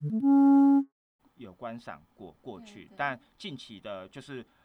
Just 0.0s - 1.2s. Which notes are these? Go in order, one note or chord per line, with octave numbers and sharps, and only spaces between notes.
D3
A3
C#4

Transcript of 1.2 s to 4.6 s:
有观赏过过去，但近期的就是。